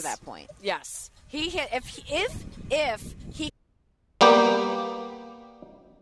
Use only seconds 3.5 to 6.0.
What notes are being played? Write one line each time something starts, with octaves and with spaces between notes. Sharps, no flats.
G3 A#3 B3 G4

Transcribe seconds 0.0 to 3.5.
that point. Yes, he hit, if he- if if he